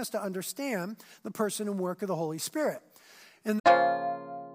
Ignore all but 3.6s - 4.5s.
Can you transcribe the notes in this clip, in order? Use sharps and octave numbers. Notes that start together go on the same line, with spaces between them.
C#3 F3 A#3 F4